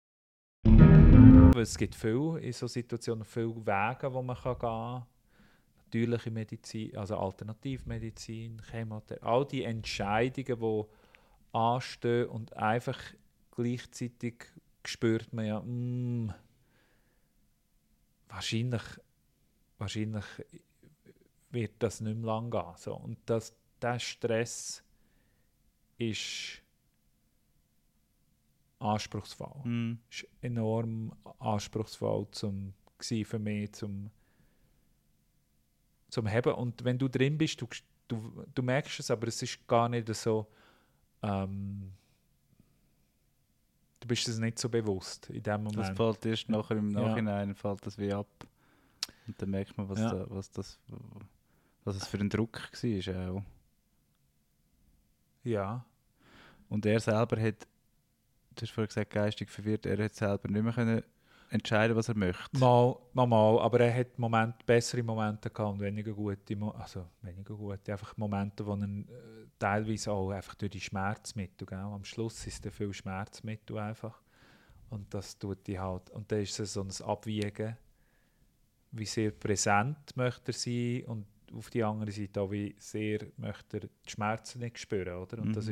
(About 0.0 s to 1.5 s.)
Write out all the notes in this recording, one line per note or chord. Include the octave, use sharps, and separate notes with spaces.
D#1 A2
D#3 E3 G3 A#3
D1 A1 E2
A2 C4
G1 E2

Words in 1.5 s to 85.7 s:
Weil es gibt viel in so Situationen viele Wege, wo man kann gehen kann. Natürliche Medizin, also Alternativmedizin, Chemotherapie, all die Entscheidungen, die anstehen und einfach gleichzeitig spürt man ja, mm, wahrscheinlich, wahrscheinlich wird das nicht mehr lang gehen. So. Und das, der Stress ist anspruchsvoll. mm. ist enorm anspruchsvoll zum, für mich zum, zum Haben. Und wenn du drin bist, du, du, du merkst es, aber es ist gar nicht so, ähm, du bist es nicht so bewusst in dem Das Moment. fällt erst nachher im Ja. Nachhinein fällt das wie ab. Und dann merkt man, was, Ja. da, was, das, was es für ein Druck war. Auch. Ja, Und er selber hat, du hast vorhin gesagt, geistig verwirrt, er hat selber nicht mehr können entscheiden, was er möchte. mal, mal, mal, aber er hat Moment, bessere Momente gehabt und weniger gute, Mo also weniger gute, einfach Momente, wo er äh, teilweise auch einfach durch die Schmerzmittel, gell? am Schluss ist es viel Schmerzmittel einfach und das tut die halt, und dann ist es so ein Abwiegen, wie sehr präsent möchte er sein und auf die andere Seite auch, wie sehr möchte er die Schmerzen nicht spüren, oder? Und das, Mhm.